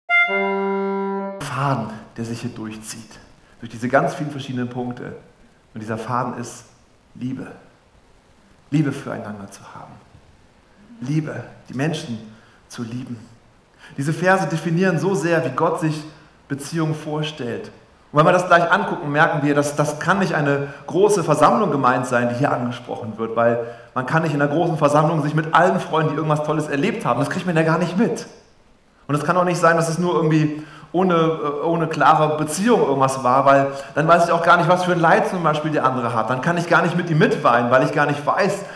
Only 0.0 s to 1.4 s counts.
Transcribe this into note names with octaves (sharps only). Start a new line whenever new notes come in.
F5
G3